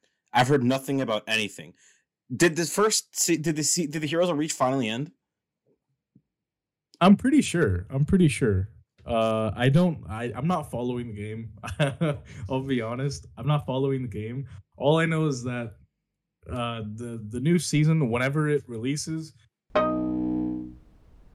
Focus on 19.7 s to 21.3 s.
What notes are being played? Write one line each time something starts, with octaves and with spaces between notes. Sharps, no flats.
B1 D#4 D#5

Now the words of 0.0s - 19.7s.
I've heard nothing about anything. Did the first did the did the Heroes of Reach finally end? I'm pretty sure. I'm pretty sure. Uh, I don't. I I'm not following the game. I'll be honest. I'm not following the game. All I know is that uh, the the new season, whenever it releases,